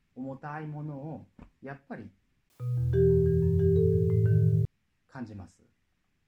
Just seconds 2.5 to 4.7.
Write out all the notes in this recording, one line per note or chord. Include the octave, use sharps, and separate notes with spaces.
B2
E2
E3 G4
F#2
E3
F#2
E3 G4
A2 A4
E3
A2
D#3